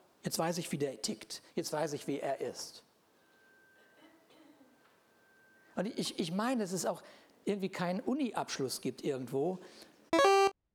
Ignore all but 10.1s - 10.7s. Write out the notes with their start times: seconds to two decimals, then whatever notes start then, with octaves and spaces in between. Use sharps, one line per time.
10.13 E4
10.19 C#5
10.24 G4